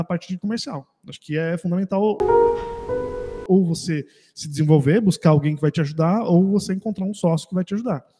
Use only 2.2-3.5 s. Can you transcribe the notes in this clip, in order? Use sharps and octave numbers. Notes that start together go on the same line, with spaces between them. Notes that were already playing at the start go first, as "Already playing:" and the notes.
Already playing: F#4 G#4
A#4
B4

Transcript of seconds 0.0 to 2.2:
parte de comercial. Acho que é fundamental